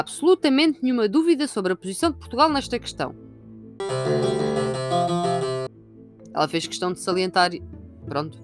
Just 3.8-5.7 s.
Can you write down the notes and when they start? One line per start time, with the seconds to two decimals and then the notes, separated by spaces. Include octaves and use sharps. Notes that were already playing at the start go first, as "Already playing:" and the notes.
Already playing: G3
3.89 C3
4.05 D2
4.23 G3
4.39 D2
4.56 C3
4.74 C3
4.91 F3
5.08 F3
5.24 C3
5.41 C3